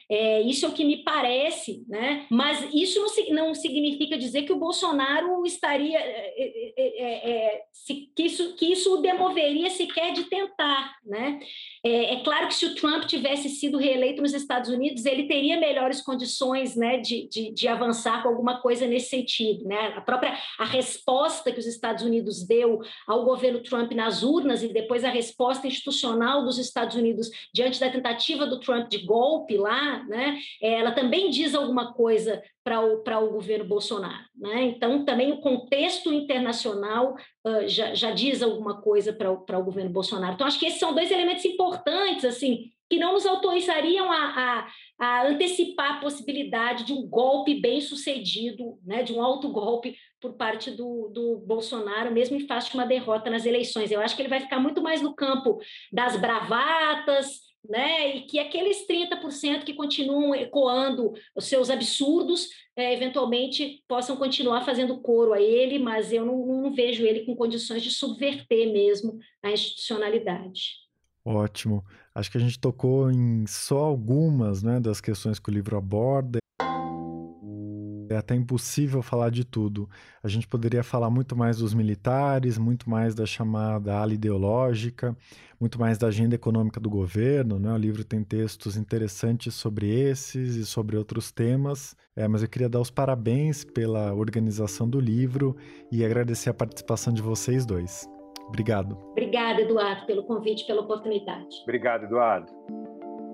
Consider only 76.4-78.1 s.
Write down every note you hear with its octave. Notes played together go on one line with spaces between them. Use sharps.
E2 C4
G#2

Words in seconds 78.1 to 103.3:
é até impossível falar de tudo. A gente poderia falar muito mais dos militares, muito mais da chamada ala ideológica, muito mais da agenda econômica do governo. Né? O livro tem textos interessantes sobre esses e sobre outros temas, é, mas eu queria dar os parabéns pela organização do livro e agradecer a participação de vocês dois. Obrigado. Obrigada, Eduardo, pelo convite, pela oportunidade. Obrigado, Eduardo.